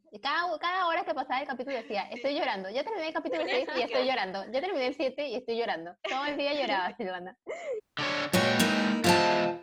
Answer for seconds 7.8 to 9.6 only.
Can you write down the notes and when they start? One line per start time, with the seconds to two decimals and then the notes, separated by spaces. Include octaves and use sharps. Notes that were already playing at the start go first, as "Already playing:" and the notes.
7.99 D3 D4 C#5
8.33 A#2 G#3 F#4 B4 C#5 G5
8.59 A#3 D#4 E4
9.04 E2 G#3 E4 F4 C5 A5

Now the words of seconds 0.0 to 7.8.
Cada, cada hora que pasaba el capítulo decía, estoy llorando. Ya terminé el capítulo 6 y estoy llorando. Ya terminé el 7 y estoy llorando. Todo el día lloraba Silvana.